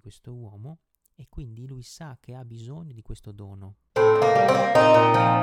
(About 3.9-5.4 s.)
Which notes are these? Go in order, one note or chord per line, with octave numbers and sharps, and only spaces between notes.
A2 C4
A2
A#3
G3
C4
A#3
A#2 C4 D#4
A#2
F3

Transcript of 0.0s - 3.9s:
questo uomo e quindi lui sa che ha bisogno di questo dono